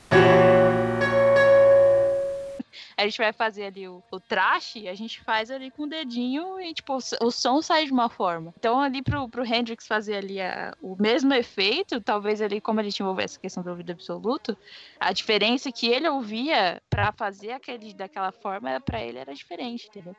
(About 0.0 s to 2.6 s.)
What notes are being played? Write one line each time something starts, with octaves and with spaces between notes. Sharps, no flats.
A#1 E3 F#4 G4 C#5
C#5
C#5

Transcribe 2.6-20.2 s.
a gente vai fazer ali o, o traste, a gente faz ali com o dedinho e, tipo, o, o som sai de uma forma. Então, ali pro, pro Hendrix fazer ali a, o mesmo efeito, talvez ali, como ele tinha essa questão do ouvido absoluto, a diferença que ele ouvia pra fazer aquele daquela forma, pra ele era diferente, entendeu?